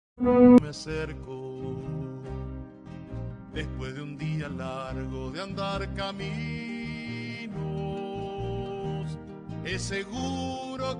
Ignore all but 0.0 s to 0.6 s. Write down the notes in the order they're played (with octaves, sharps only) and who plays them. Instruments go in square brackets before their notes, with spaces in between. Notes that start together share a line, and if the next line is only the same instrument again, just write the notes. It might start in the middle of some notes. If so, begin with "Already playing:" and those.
[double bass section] B3